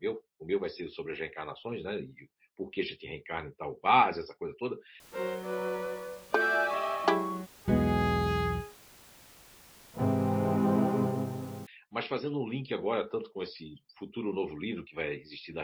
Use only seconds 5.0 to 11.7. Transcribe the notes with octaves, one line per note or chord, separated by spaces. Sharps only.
F#3 A#4 C5
B4 D5
A3 F4 F#4 D5 E5 G#5 G6
G4 D#5 C#6
F#3 G#3 E4 G4
B1 E2 G#3 B3 F#4 G#4
G#2 C3 E3 G#3 C4